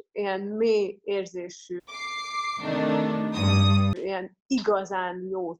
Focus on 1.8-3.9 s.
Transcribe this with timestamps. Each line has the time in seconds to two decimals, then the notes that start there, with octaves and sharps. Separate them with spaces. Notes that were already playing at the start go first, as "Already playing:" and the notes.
1.91 D6 C7
2.60 C3 D#3 A3 D4 D#4
3.34 G2 D#6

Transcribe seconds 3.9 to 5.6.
ilyen igazán jó